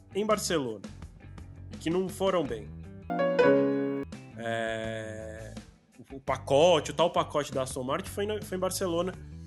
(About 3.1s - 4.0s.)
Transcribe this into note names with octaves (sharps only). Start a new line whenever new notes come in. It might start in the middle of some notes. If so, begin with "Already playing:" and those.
Already playing: F3 B3 D4 F5
C#5
B4
C#3 G#3 C#4 C#5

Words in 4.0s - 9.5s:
É, o pacote, o tal pacote da Aston Martin foi, na, foi em Barcelona.